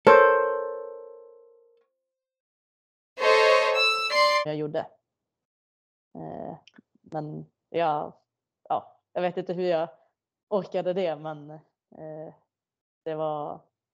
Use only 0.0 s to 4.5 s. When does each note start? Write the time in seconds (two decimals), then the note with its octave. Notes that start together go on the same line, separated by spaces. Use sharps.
0.07 A4 A#4 C5 C#5
3.21 A4 C5 C#5 D#5
3.76 E6
4.11 D5 C6 C7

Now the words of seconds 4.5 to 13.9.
jag gjorde. Eh, men ja, ja, jag vet inte hur jag orkade det men eh, det var